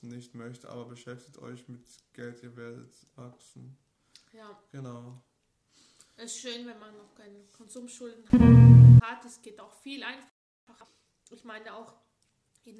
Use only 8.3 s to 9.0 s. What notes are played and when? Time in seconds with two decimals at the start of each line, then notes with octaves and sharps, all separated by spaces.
8.33 B3
8.40 E2 B2 A#3